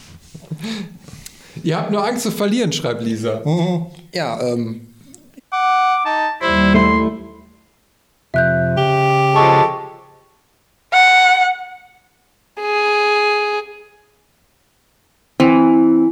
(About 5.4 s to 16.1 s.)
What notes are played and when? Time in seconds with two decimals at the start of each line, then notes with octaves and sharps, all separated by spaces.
5.53 F#5 D6
6.05 D#4 A5
6.42 D#2 G3 E4 C5
6.74 A3 E4 C6
8.34 F2 C3 E5 F#6 G6
8.77 C#3 G4 G7
9.35 F3 G#3 A4 G5 C#6 D7
10.93 F#5
12.61 G#4
15.40 E3 C4